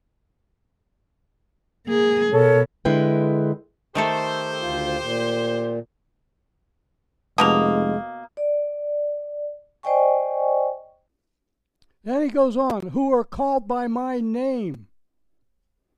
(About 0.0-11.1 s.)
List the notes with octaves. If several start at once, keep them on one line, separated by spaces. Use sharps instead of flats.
A#3 G#4
B2 A4 A#4 C#5
D3 G#3 E4 B4 G5
D#3 A3 G4 A4 C5
D2 F4
A#2
F1 B2 G#3 A#3 D#6 F7
D5
C5 D5 D#5 G5 G#5 C#6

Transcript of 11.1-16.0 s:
Then he goes on, who are called by my name.